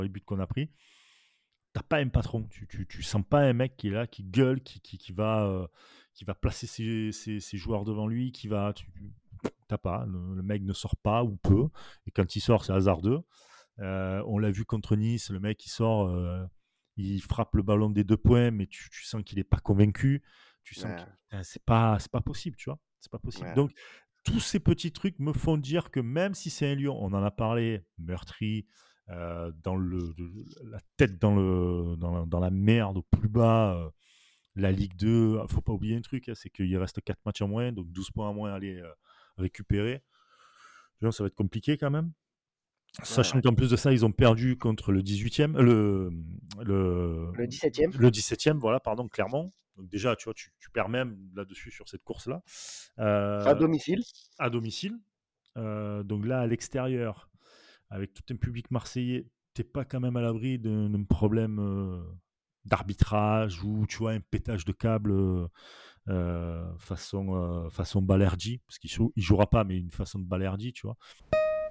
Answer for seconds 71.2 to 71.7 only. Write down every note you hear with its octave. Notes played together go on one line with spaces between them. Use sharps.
D#5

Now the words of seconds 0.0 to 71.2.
les buts qu'on a pris, t'as pas un patron. Tu, tu, tu sens pas un mec qui est là, qui gueule, qui, qui, qui va euh, qui va placer ses, ses, ses joueurs devant lui, qui va tu, t'as pas. Le, le mec ne sort pas ou peu, et quand il sort, c'est hasardeux. Euh, on l'a vu contre Nice, le mec il sort, euh, il frappe le ballon des deux points, mais tu, tu sens qu'il est pas convaincu. Tu sens Ouais. que c'est pas c'est pas possible, tu vois. C'est pas possible. Ouais. Donc tous ces petits trucs me font dire que même si c'est un lion, on en a parlé, meurtri, euh, dans le, la tête dans le dans la, dans la merde au plus bas, euh, la Ligue 2, faut pas oublier un truc, hein, c'est qu'il reste 4 matchs en moins, donc 12 points en moins à aller euh, récupérer. Ça va être compliqué quand même. Sachant ouais. qu'en plus de ça, ils ont perdu contre le 18e, euh, le, le, Le 17e. le 17e, voilà, pardon, Clermont. Donc déjà, tu vois, tu, tu perds même là-dessus sur cette course-là. Euh, À domicile. à domicile. Euh, donc là, à l'extérieur, avec tout un public marseillais, t'es pas quand même à l'abri d'un problème euh, d'arbitrage ou tu vois un pétage de câble euh, euh, façon euh, façon Balerdi, parce qu'il jou- jouera pas, mais une façon de Balerdi, tu vois.